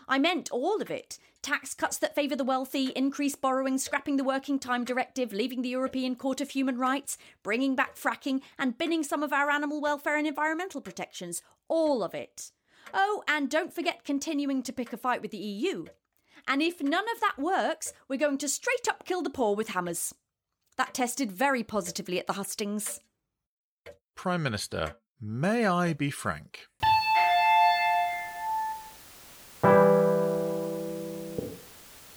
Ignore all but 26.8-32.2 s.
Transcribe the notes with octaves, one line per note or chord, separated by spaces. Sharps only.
A5
F5
E3 G3 E4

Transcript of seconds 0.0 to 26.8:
I meant all of it. Tax cuts that favour the wealthy, increased borrowing, scrapping the Working Time Directive, leaving the European Court of Human Rights, bringing back fracking, and binning some of our animal welfare and environmental protections. All of it. Oh, and don't forget continuing to pick a fight with the EU. And if none of that works, we're going to straight up kill the poor with hammers. That tested very positively at the hustings. Prime Minister, may I be frank?